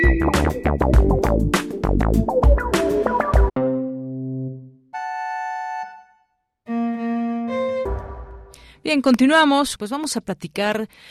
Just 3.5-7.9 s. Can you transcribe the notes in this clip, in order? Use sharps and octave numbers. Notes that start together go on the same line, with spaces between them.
C3
F#5 A5
A#3
A#3
C5